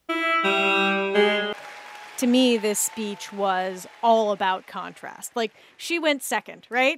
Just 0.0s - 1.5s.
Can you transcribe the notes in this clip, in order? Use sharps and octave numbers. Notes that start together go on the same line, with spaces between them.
E4
G3
G#3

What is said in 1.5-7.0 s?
to me, this speech was all about contrast. Like, she went second, right?